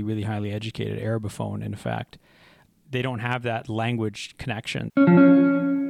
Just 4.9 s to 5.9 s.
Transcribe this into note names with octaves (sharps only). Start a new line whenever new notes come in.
C#4
F3
C#4